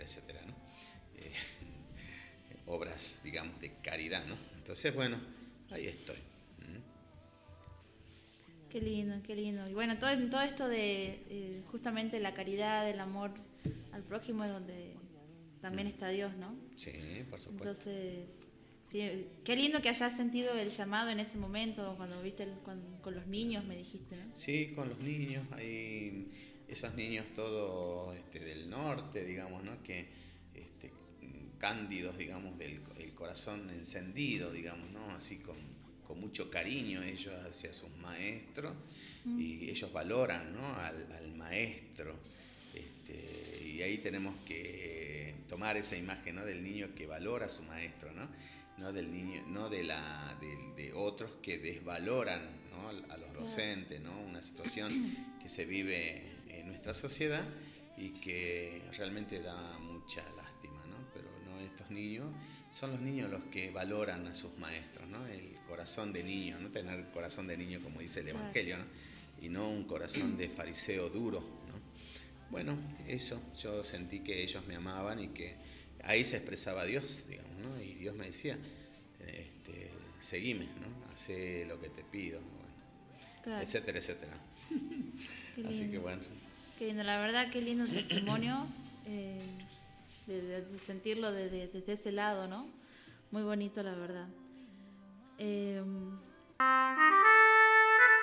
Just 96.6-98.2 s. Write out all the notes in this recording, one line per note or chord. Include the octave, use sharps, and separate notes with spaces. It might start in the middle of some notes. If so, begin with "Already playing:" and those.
Already playing: C4
D#4
G4
A4
B4
A4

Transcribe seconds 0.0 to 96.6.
etcétera, ¿no? Eh, obras, digamos, de caridad, ¿no? Entonces, bueno, ahí estoy. ¿Mm? Qué lindo, qué lindo. Y bueno, todo, todo esto de eh, justamente la caridad, el amor al prójimo es donde también está Dios, ¿no? Sí, por supuesto. Entonces, sí, qué lindo que hayas sentido el llamado en ese momento, cuando viste el- con los niños, me dijiste, ¿no? Sí, con los niños, hay esos niños todos este, del norte, digamos, ¿no? Que este, cándidos, digamos, del el corazón encendido, digamos, ¿no? Así con, con mucho cariño ellos hacia sus maestros y ellos valoran, ¿no? Al, al maestro. Este, y ahí tenemos que tomar esa imagen ¿no? del niño que valora a su maestro, ¿no? No del niño, no de la de, de otros que desvaloran ¿no? a los docentes, ¿no? Una situación que se vive en nuestra sociedad y que realmente da mucha lástima, ¿no? Pero no estos niños son los niños los que valoran a sus maestros, ¿no? El corazón de niño, no tener corazón de niño como dice el. Evangelio, ¿no? Y no un corazón de fariseo duro, ¿no? Bueno, eso, yo sentí que ellos me amaban y que ahí se expresaba Dios, digamos, ¿no? Y Dios me decía, este, seguime, ¿no? Hacé lo que te pido, bueno, Claro. etcétera, etcétera. Así que bueno, Qué lindo, la verdad, qué lindo testimonio eh, de, de- de sentirlo desde, desde ese lado, ¿no? Muy bonito, la verdad. Eh,